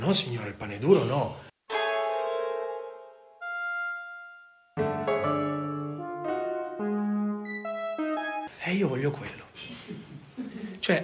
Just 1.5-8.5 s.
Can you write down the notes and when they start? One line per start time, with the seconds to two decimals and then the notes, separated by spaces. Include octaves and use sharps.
1.70 A3 E4 G#4 C#5 G#5
2.09 A#4 C5
3.42 F5
4.77 G2 D3 A3
5.07 G#4 C#5 E5
5.24 D3 D5 E6
5.98 F4
6.24 D#4 F#4
6.79 G#3
7.45 B6
7.65 E5
7.98 D#4
8.17 G#5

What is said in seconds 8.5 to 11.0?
eh, io voglio quello. Cioè,